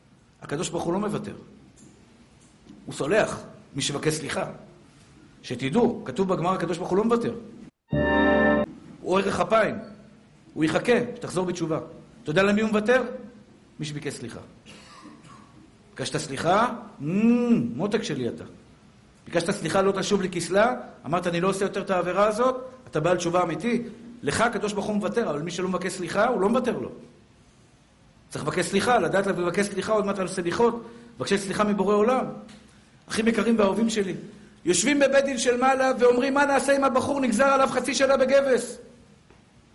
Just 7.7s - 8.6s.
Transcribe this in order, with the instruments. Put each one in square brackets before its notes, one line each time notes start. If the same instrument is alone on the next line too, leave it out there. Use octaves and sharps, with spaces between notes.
[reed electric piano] D2 [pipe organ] D3 C4 [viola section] G3 A3 A#5 [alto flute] D5